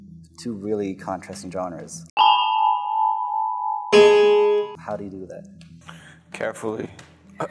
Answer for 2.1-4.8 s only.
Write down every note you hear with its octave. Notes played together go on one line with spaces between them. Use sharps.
G#5 A5 B5
G#3